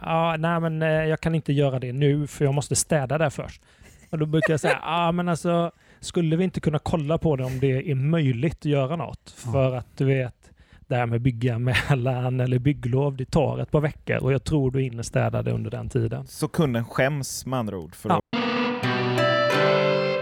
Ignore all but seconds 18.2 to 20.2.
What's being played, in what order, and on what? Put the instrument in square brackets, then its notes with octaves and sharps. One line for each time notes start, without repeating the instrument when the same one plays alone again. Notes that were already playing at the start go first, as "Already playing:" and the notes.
[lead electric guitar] A#3 B3
[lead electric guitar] B2 [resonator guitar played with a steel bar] G3
[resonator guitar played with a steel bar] E4 [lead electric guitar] D5
[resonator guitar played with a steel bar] D3 G3 B4 [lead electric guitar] C5 B5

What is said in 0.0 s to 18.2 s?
Ah, nej, men eh, jag kan inte göra det nu för jag måste städa där först. Och då brukar jag säga, ah, men alltså skulle vi inte kunna kolla på det om det är möjligt att göra något? För att du vet, det här med bygganmälan eller bygglov, det tar ett par veckor och jag tror du hinner städa det under den tiden. Så kunden skäms med andra ord för Ja.